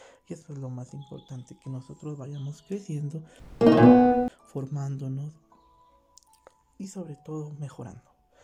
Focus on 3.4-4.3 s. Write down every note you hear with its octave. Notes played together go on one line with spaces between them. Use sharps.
A#3
D#4
D#3
A#2
B3